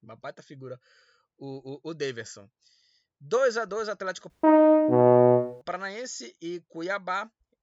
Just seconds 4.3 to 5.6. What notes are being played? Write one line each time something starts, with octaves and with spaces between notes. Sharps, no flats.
D#4
B2